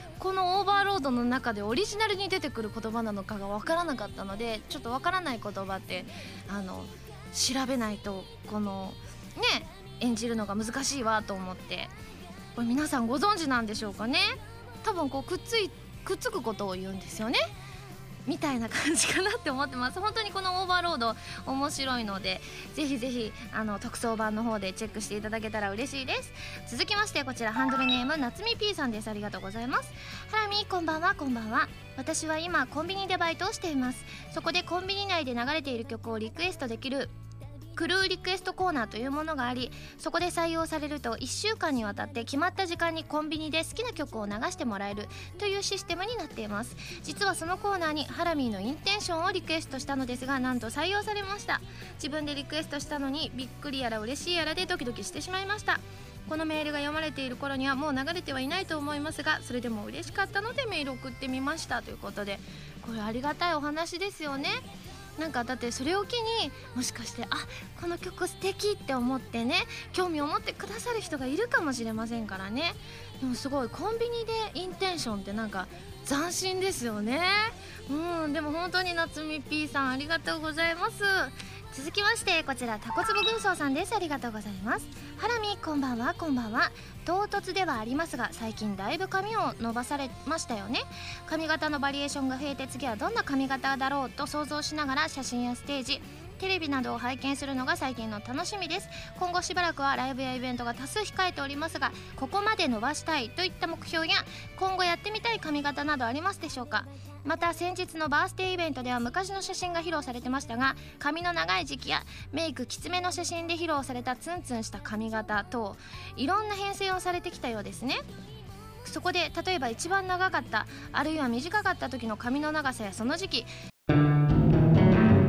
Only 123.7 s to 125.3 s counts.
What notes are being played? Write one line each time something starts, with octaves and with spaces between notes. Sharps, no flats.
D3
D#1 G#1 D2
D#1 A#2 D#3 E3
A2 D3 D#3 F#3
A1 A2
G2 C#3 F#3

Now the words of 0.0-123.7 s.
このオーバーロードの中でオリジナルに出てくる言葉なのかが分からなかったのでちょっと分からない言葉ってあの調べないとこのね演じるのが難しいわと思って。これ皆さんご存知なんでしょうかね。多分こうくっついくっつくことを言うんですよね。みたいな感じかなって思ってます。本当にこのオーバーロード面白いのでぜひぜひあの特装版の方でチェックしていただけたら嬉しいです。続きましてこちらハンドルネーム夏美 P さんです。ありがとうございます。ハラミこんばんは。こんばんは。私は今コンビニでバイトをしています。そこでコンビニ内で流れている曲をリクエストできる クルーリクエストコーナーというものがありそこで採用されると1週間にわたって決まった時間にコンビニで好きな曲を流してもらえる というシステムになっています。実はそのコーナーにハラミーのインテンションをリクエストしたのですがなんと採用されました。自分でリクエストしたのにびっくりやら嬉しいやらでドキドキしてしまいました。このメールが読まれている頃にはもう流れてはいないと思いますがそれでも嬉しかったのでメール送ってみましたということでこれありがたいお話ですよね。なんかだってそれを機にもしかしてあこの曲素敵って思ってね興味を持ってくださる人がいるかもしれませんからね。でもすごいコンビニでインテンションってなんか斬新ですよね。うんでも本当に夏美 P さんありがとうございます。続きましてこちらタコツボ軍曹さんです。ありがとうございます。ハラミこんばんはこんばんは。唐突ではありますが最近だいぶ髪を伸ばされましたよね。髪型のバリエーションが増えて次はどんな髪型だろうと想像しながら写真やステージテレビなどを拝見するのが最近の楽しみです。今後しばらくはライブやイベントが多数控えておりますがここまで伸ばしたいといった目標や今後やってみたい髪型などありますでしょうか？また先日のバースデーイベントでは昔の写真が披露されてましたが髪の長い時期やメイクきつめの写真で披露されたツンツンした髪型等いろんな編成をされてきたようですね。そこで例えば一番長かったあるいは短かった時の髪の長さやその時期